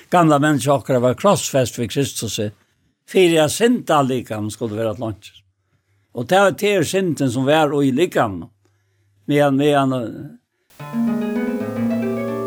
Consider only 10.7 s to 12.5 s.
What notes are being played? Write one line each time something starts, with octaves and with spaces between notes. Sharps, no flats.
D3
A#3
G#3
G#4
B3
C4
A2
A#2
E5
G4
C#5
D4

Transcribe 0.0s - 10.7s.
gamla mennesker akkurat var krossfest ved Kristus, fyrir at synda likam skulle være et lunch. Og det var til synden som var i likam. Men men